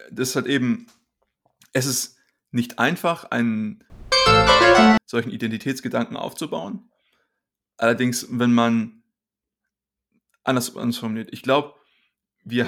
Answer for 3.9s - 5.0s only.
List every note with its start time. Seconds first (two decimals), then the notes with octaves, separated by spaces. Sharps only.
4.12 C5 D6 G6 C#7
4.26 A1 A4 F5 E6 E7
4.47 C5 D5 B5 C#6 D6 F#6
4.61 F4 C#5 D5 F5
4.75 A3 E5 F#5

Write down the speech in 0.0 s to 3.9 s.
das ist halt eben, es ist nicht einfach, einen